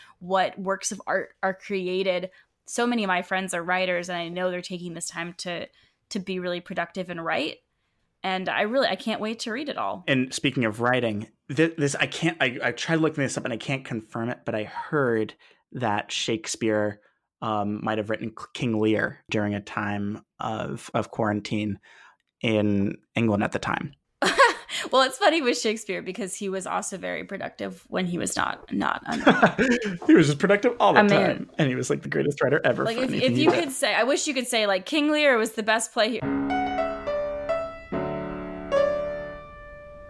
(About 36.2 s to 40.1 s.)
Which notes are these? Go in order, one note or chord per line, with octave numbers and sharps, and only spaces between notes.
C#2 C#3 G#3
F#5
F#5
E5
D5
E5
D2 D3 F#3
C#5
D5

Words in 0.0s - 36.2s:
what works of art are created. So many of my friends are writers, and I know they're taking this time to to be really productive and write. And I really I can't wait to read it all. And speaking of writing, this, this I can't I, I tried looking this up and I can't confirm it, but I heard that Shakespeare um, might have written King Lear during a time of of quarantine in England at the time. well, it's funny with Shakespeare because he was also very productive when he was not not. On He was just productive all the I time, and he was like the greatest writer ever. Like if, if you could say, I wish you could say like King Lear was the best play.